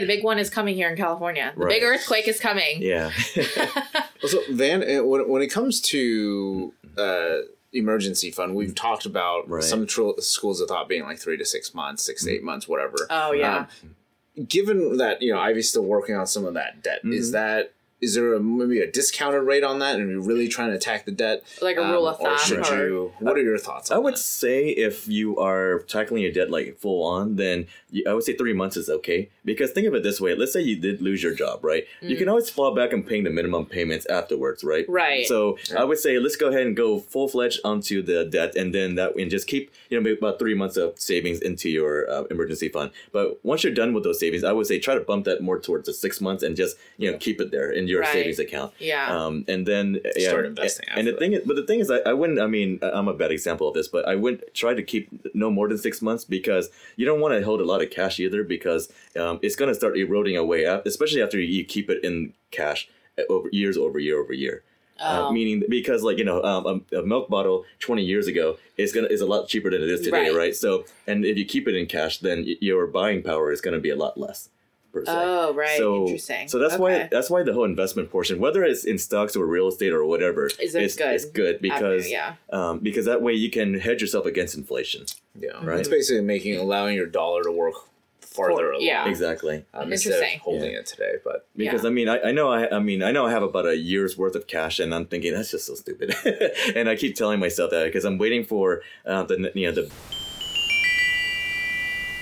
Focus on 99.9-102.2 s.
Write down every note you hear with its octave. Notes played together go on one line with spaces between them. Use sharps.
G7
F#7
F7
D7
B6
B6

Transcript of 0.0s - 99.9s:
The big one is coming here in California. The Right. big earthquake is coming. Yeah, So Van, when, when it comes to uh, emergency fund, we've mm. talked about Right. some tr- schools of thought being like three to six months, six to mm. eight months, whatever. Oh yeah. Um, given that you know Ivy's still working on some of that debt, is mm-hmm. that is there a, maybe a discounted rate on that, and you're really trying to attack the debt, Like a rule of thumb or should or- you? What are your thoughts? I would that? say if you are tackling your debt like full on, then you, I would say three months is okay. Because think of it this way: let's say you did lose your job, right? You can always fall back and paying the minimum payments afterwards, right? Mm. Right. So I would say let's go ahead and go full fledged onto the debt, and then that and just keep you know maybe about three months of savings into your uh, emergency fund. But once you're done with those savings, I would say try to bump that more towards the six months and just you know keep it there in your Right. savings account. Yeah. Um, and then yeah, Start investing And, and the after thing is, but the thing is, I, I wouldn't. I mean, I- I'm a bad example of this, but I wouldn't try to keep no more than six months because you don't want to hold a lot of cash either because um, it's going to start eroding away, af- especially after you keep it in cash uh, over years over year over year. Uh, Oh. meaning because like you know um, a, a milk bottle 20 years ago is gonna is a lot cheaper than it is today Right. right, so and if you keep it in cash then y- your buying power is going to be a lot less per se. Oh, right. So, Interesting. So that's why that's why the whole investment portion, whether it's in stocks or real estate or whatever, Is it's good? It's good because yeah. um, because that way you can hedge yourself against inflation. Yeah, Right. It's basically making allowing your dollar to work farther For- along. yeah. Exactly. Um, instead of Interesting. holding Yeah. it today, but Because Yeah. I mean, I, I know I, I mean I know I have about a year's worth of cash, and I'm thinking that's just so stupid, and I keep telling myself that because I'm waiting for uh, the you know the